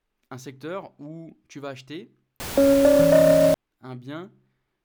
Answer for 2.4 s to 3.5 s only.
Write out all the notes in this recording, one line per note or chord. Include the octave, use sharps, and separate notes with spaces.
C#4 C#5
D5
E3
D#5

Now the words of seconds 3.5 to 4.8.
un bien